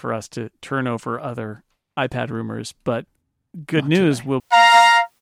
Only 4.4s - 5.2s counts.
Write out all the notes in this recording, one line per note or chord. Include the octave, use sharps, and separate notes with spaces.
F5 A#5